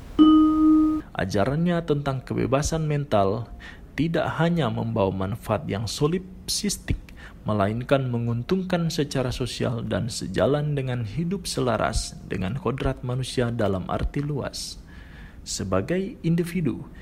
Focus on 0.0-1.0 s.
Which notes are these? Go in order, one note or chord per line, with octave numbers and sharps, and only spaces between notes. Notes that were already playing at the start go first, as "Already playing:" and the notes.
D#4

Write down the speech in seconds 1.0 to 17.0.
ajarannya tentang kebebasan mental tidak hanya membawa manfaat yang solipsistik, melainkan menguntungkan secara sosial dan sejalan dengan hidup selaras dengan kodrat manusia dalam arti luas. Sebagai individu,